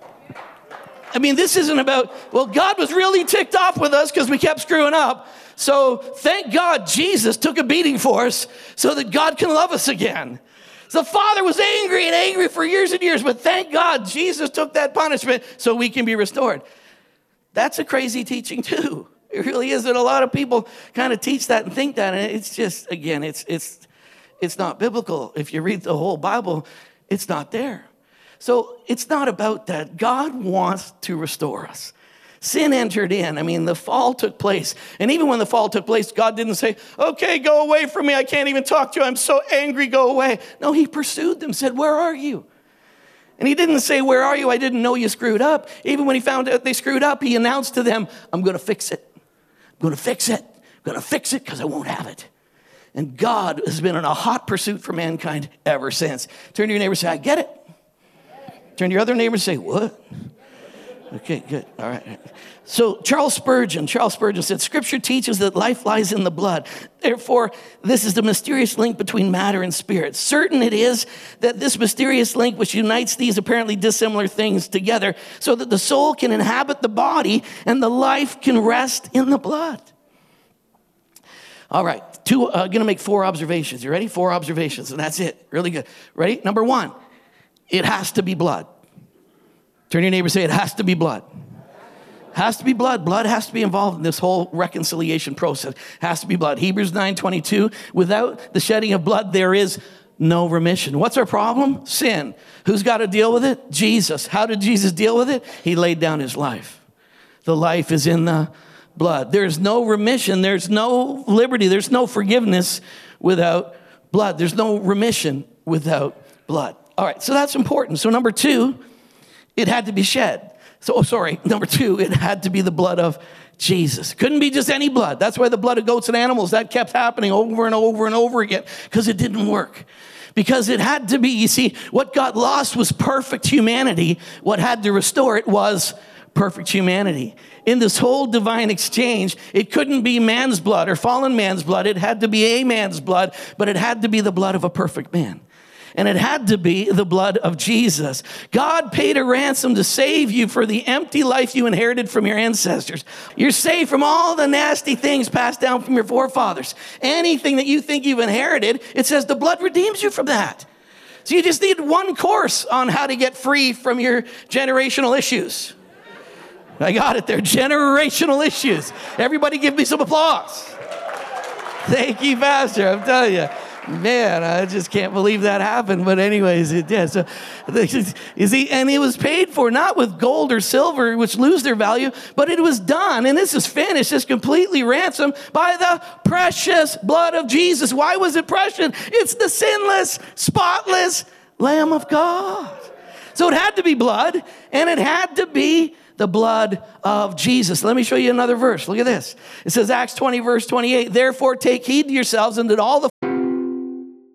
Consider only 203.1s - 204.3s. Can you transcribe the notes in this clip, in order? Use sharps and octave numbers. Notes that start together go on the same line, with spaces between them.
C4 F4 G4 B4 F#5